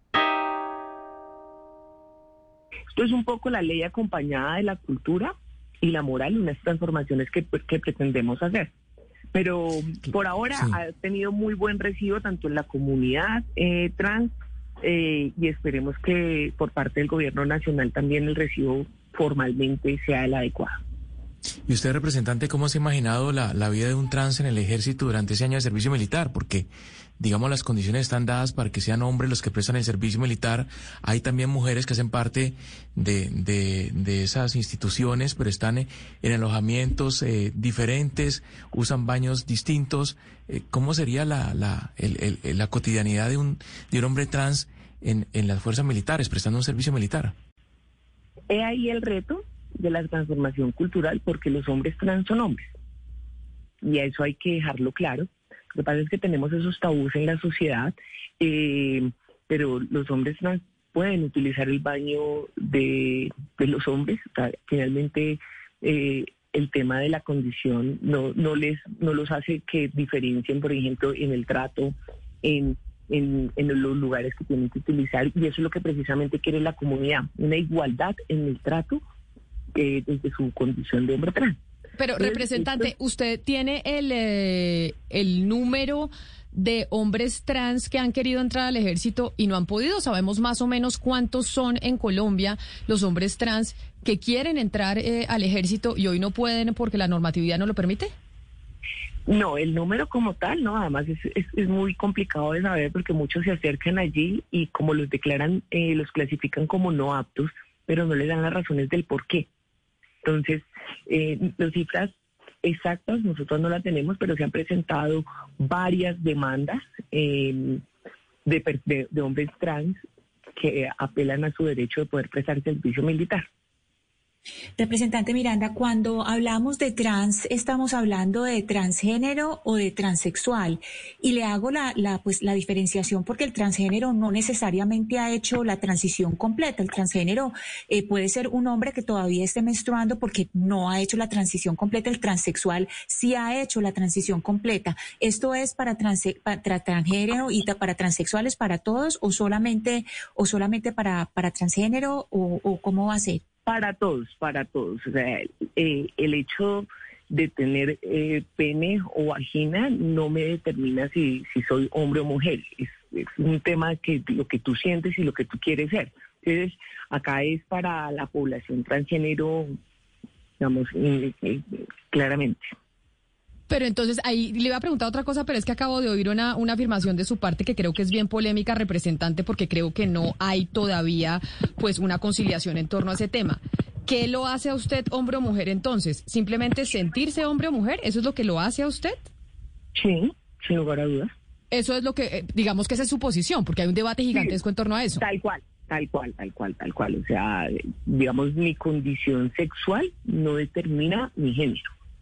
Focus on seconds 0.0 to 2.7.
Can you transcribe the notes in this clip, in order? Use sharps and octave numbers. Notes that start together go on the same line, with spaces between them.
D#4 G4 C#5 D#5 E5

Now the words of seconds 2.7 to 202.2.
esto es un poco la ley acompañada de la cultura y la moral, unas transformaciones que, que pretendemos hacer pero por ahora ha tenido muy buen recibo tanto en la comunidad eh, trans eh, y esperemos que por parte del gobierno nacional también el recibo formalmente sea el adecuado. ¿Y usted, representante, cómo se ha imaginado la, la vida de un trans en el ejército durante ese año de servicio militar? Porque digamos, las condiciones están dadas para que sean hombres los que prestan el servicio militar. Hay también mujeres que hacen parte de, de, esas instituciones, pero están en alojamientos eh, diferentes, usan baños distintos. Eh, ¿Cómo sería la, la, la cotidianidad de un, de un hombre trans en, en las fuerzas militares, prestando un servicio militar? He ahí el reto de la transformación cultural, porque los hombres trans son hombres. Y a eso hay que dejarlo claro lo que pasa es que tenemos esos tabús en la sociedad, eh, pero los hombres trans pueden utilizar el baño de, los hombres. finalmente, eh, el tema de la condición no, no, les, no los hace que diferencien, por ejemplo, en el trato, en, en, los lugares que tienen que utilizar. Y eso es lo que precisamente quiere la comunidad, una igualdad en el trato eh, desde su condición de hombre trans. Pero, representante, ¿usted tiene el, eh, el número de hombres trans que han querido entrar al ejército y no han podido? Sabemos más o menos cuántos son en Colombia los hombres trans que quieren entrar eh, al ejército y hoy no pueden porque la normatividad no lo permite. No, el número como tal, no, además es, es, muy complicado de saber porque muchos se acercan allí y como los declaran, eh, los clasifican como no aptos, pero no les dan las razones del por qué. Entonces, eh, las cifras exactas nosotros no las tenemos, pero se han presentado varias demandas de, de hombres trans que apelan a su derecho de poder prestar servicio militar. Representante Miranda, cuando hablamos de trans, estamos hablando de transgénero o de transexual. Y le hago la, la, pues, la diferenciación porque el transgénero no necesariamente ha hecho la transición completa. El transgénero eh, puede ser un hombre que todavía esté menstruando porque no ha hecho la transición completa. El transexual sí ha hecho la transición completa. ¿Esto es para, transgénero y para transexuales para todos o solamente, o solamente para, para transgénero o, o cómo va a ser? Para todos, para todos. O sea, eh, el hecho de tener eh, pene o vagina no me determina si, si soy hombre o mujer. Es, un tema que lo que tú sientes y lo que tú quieres ser. Entonces, acá es para la población transgénero, digamos, claramente. Pero entonces ahí le iba a preguntar otra cosa, pero es que acabo de oír una, una afirmación de su parte que creo que es bien polémica, representante, porque creo que no hay todavía pues una conciliación en torno a ese tema. ¿Qué lo hace a usted hombre o mujer entonces? ¿Simplemente sentirse hombre o mujer? ¿Eso es lo que lo hace a usted? Sí, sin lugar a dudas. Eso es lo que, eh, digamos que esa es su posición, porque hay un debate gigantesco en torno a eso. Tal cual, tal cual, tal cual, tal cual. O sea, digamos, mi condición sexual no determina mi género